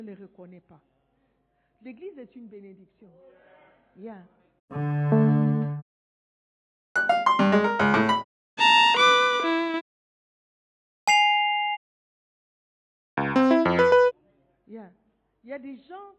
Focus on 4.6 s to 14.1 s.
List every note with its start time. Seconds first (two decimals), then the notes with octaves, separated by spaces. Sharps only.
4.73 D3
5.12 A3
6.96 F#6
7.09 F5
7.26 C6
7.39 G2
7.52 G#3
7.64 A#4
7.79 C#2
7.94 A2
8.09 B5
8.59 A5 A#5
8.97 B4 D6
9.43 E4
11.08 G#5 C7 F7
13.17 C#2
13.36 C4
13.51 E4
13.65 F2
13.79 B4
13.92 B4